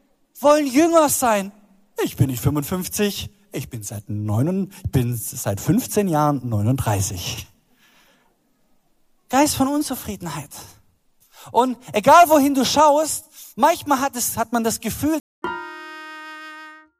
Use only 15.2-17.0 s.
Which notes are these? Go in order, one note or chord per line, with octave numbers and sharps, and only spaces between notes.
D#4 F4 A#5 F6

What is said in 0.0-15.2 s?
wollen jünger sein. Ich bin nicht 55, ich bin seit, 9, ich bin seit 15 Jahren 39. Geist von Unzufriedenheit. Und egal wohin du schaust, manchmal hat, es, hat man das Gefühl,